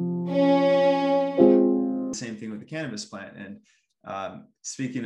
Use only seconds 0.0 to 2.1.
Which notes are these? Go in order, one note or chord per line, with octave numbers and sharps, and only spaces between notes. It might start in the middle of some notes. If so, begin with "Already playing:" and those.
Already playing: C3 F3
C#4
G#3 C4 F4 C5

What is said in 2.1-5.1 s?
same thing with the cannabis plant. And um, speaking